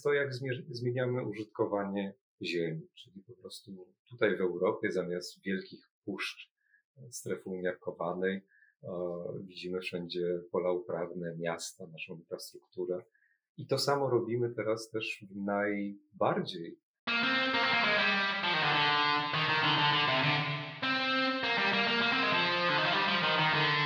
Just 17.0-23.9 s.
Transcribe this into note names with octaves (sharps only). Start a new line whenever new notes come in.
A#3
C4
A#3
C4
A#3
G#3
G3
F3
D#3
D3
D3
D#3
D#3
D3
D3
D3
C3
D3
C4
A#3
G3
A#3
A#3
A#3
C4
G#3
F3
D3
D#3
F3
G3
F3
D#3
D#3
D3